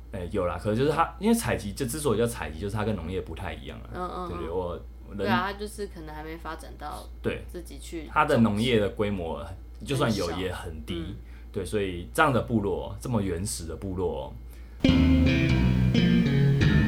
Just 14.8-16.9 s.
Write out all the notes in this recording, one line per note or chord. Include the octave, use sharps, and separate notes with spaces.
D#2 C4
C3 E3
B1
F3 A#3
C#3
G#1 D2 G2